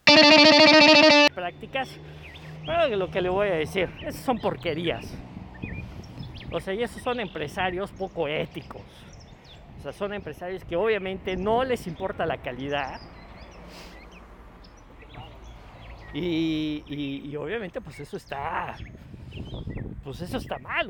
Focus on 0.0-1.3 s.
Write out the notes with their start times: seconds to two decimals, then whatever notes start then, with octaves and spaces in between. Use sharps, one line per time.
0.08 D4
0.16 D#4
0.23 D4
0.31 D#4
0.38 D4
0.45 D#4
0.52 D4
0.60 D#4
0.67 D4
0.73 D#4
0.81 D4
0.88 D#4
0.95 D4
1.03 D#4
1.10 D4